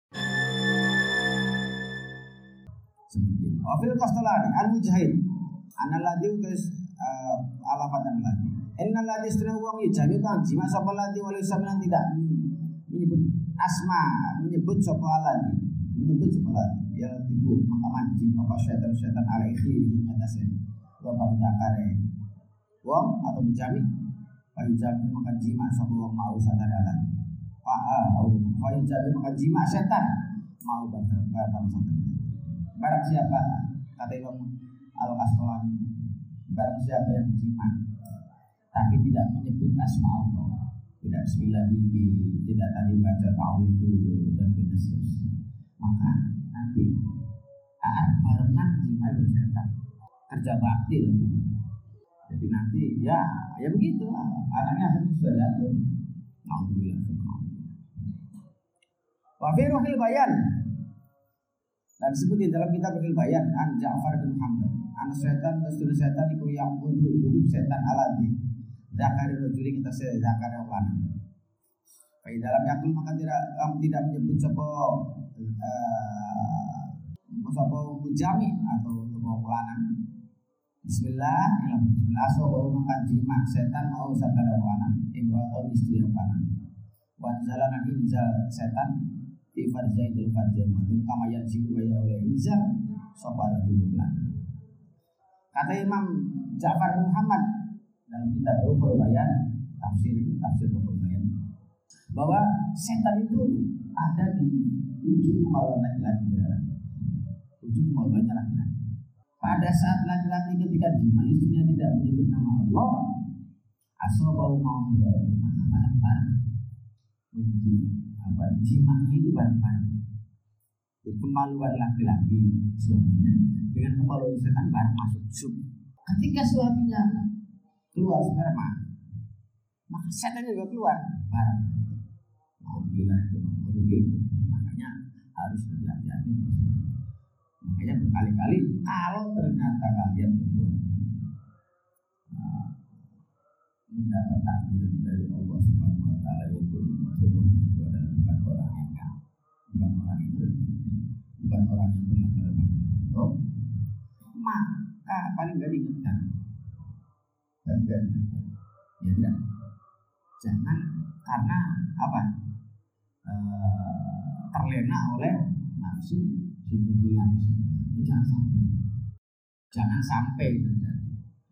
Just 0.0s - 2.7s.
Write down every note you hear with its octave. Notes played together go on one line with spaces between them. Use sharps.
C2 A6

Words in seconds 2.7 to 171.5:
Seperti itu. Wafil Kostolani Al-Mujahid Analadi utus uh, alamat yang lagi Inna ladi setengah uang yujami kan jima sapa ladi wali samilan tidak? Menyebut asma menyebut sapa ladi. Menyebut sapa ladi. Ya tibu maka mancing apa syaitan syaitan ala ikhiri ngatasnya lubang dakare uang atau menjami Payu jami maka jima uang mau sadadalan Pa'a Payu jami maka jima setan mau barang setan. Barang siapa? Kata Imam Al-Asqalani barang siapa yang jima tapi tidak menyebut asma Allah tidak bismillah bibi tidak tadi baca tahu dulu dan tidak seterusnya maka nanti akan barengan jima bersetan kerja bakti jadi nanti ya ya begitu anaknya akhirnya sudah diatur. Alhamdulillah Wafir Wahil Bayan. Dan disebut di dalam kitab Wahil Bayan an Ja'far bin Muhammad anak setan dan setan itu yang duduk setan aladi zakari rojuli kita se zakari orang Pai dalam yakul maka tidak kamu tidak menyebut sopo uh, sopo mujami atau sopo lanang. Bismillah, ya Bismillah. So bau makan jima setan mau setan yang lanang, imro'atun istri yang lanang. Wan zalanan injal setan. Fi farjai dul farjai madun kama yanzilu wa ya oleh injal sopo ada dulu Kata Imam Ja'far Muhammad dalam kitab Ruhul Bayan tafsir tafsir Ruhul bahwa setan itu ada di ujung kemaluan laki-laki. Ujung kemaluannya laki-laki pada saat laki-laki ketika jima istrinya tidak menyebut nama Allah bau mau maka barang-barang apa jimanya itu barang-barang. Jadi kemaluan laki-laki suaminya dengan kemaluan setan barang masuk sub ketika suaminya keluar sperma maka setan juga keluar barang. Alhamdulillah itu makanya harus lebih hati-hati makanya berkali-kali kalau ternyata kalian berbuat mendapat takdir dari Allah Subhanahu Wa Taala itu jodoh itu adalah bukan orang yang enggak bukan orang yang berhenti bukan orang yang berlatar belakang maka paling gak diingatkan. Dan ya tidak? Jangan karena apa? E, terlena oleh nafsu hilang ini jangan sampai. Jangan sampai terjadi.